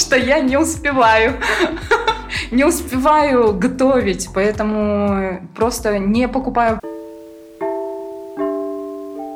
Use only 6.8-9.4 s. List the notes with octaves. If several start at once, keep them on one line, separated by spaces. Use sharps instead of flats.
E4 A4 D5
E4 G4 E5 A5
D4 G4 E5 C6
D4 A4 E5 G5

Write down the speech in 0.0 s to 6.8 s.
что я не успеваю не успеваю готовить, поэтому просто не покупаю